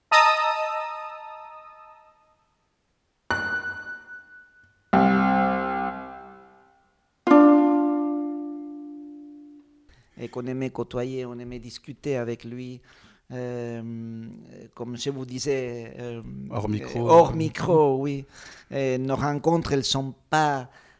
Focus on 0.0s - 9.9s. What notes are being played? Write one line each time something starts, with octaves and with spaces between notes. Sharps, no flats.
D#5 A5 A#5 D#6 E6
F#6
C2
D4 F4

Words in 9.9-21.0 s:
et qu'on aimait côtoyer, on aimait discuter avec lui. Euh, comme je vous disais, euh, hors micro. Hors micro, oui. nos rencontres, elles ne sont pas